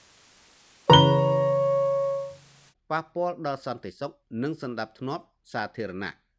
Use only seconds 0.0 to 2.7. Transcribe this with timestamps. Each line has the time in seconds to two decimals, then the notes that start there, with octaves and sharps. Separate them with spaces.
0.90 C#3 E3 B4 C#5 A#5 G7